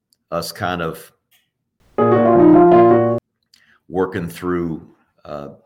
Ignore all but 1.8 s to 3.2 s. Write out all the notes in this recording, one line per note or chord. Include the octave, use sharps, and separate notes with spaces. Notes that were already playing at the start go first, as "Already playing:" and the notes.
A#2 G#4
A#2 F#4
F4
F3 D#4
F3 F4
A#2 F4
A#2 F#4